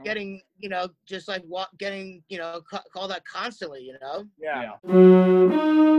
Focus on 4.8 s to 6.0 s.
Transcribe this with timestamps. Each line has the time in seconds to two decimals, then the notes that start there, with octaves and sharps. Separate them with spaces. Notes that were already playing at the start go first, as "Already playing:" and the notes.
4.90 F#3
5.52 D#4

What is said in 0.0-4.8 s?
getting you know just like what getting you know ca- call that constantly, you know? Yeah, yeah.